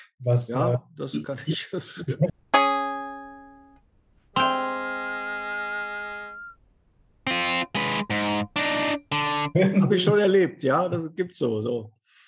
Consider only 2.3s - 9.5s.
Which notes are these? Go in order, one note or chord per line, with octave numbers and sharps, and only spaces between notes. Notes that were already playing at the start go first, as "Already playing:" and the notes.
C#4 G#4
G#3 C4 G5 C6 F6
C4 F4
G#3 B4
G#2
D4 D#4
D3